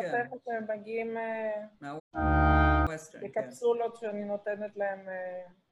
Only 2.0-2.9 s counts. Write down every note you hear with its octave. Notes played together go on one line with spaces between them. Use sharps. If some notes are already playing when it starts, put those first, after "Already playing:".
D2 D#4 F5 G5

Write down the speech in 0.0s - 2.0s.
הטבע שמגיעים אה,